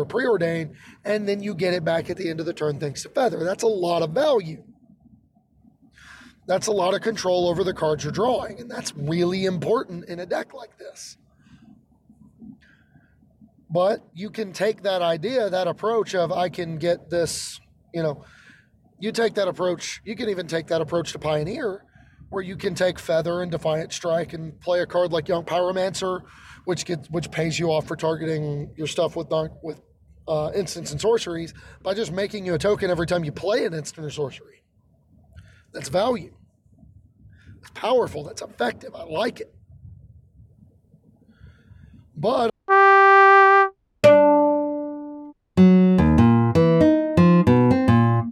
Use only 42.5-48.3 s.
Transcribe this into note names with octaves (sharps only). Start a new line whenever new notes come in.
G4
D4
F#3
D#2
A#2
E3
D#4
F3
B2
C4
A#2